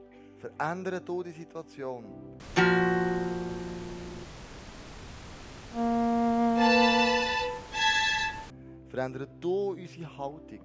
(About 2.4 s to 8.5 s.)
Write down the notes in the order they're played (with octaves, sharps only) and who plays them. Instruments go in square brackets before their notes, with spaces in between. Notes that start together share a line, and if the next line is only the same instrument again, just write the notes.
[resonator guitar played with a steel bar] A#2 F3 F#4
[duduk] A#3
[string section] B4 A5 B5
A5 G#6 B6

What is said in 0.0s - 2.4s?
Verändere du die Situation.